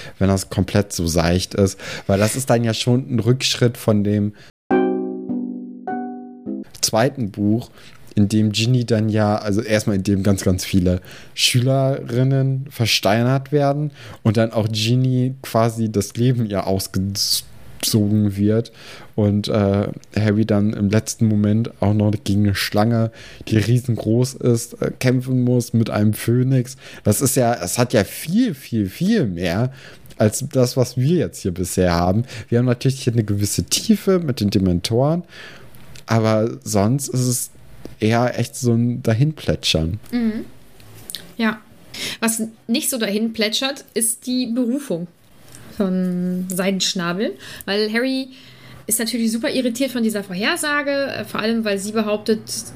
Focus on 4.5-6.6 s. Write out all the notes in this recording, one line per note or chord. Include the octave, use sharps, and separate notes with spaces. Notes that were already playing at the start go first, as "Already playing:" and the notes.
G3 C4 D#4 F#4 G5
G3 B3 D4
B3 D4 G4 F#5
G#3 C4 E4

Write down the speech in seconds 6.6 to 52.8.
zweiten Buch, in dem Ginny dann ja, also erstmal in dem ganz, ganz viele Schülerinnen versteinert werden und dann auch Ginny quasi das Leben ihr ausgezogen gezogen wird und äh, Harry dann im letzten Moment auch noch gegen eine Schlange, die riesengroß ist, äh, kämpfen muss mit einem Phönix. Das ist ja, es hat ja viel, viel, viel mehr als das, was wir jetzt hier bisher haben. Wir haben natürlich hier eine gewisse Tiefe mit den Dementoren, aber sonst ist es eher echt so ein Dahinplätschern. Mhm. Ja. Was nicht so dahin plätschert, ist die Berufung von Seidenschnabel, weil Harry ist natürlich super irritiert von dieser Vorhersage, äh, vor allem weil sie behauptet,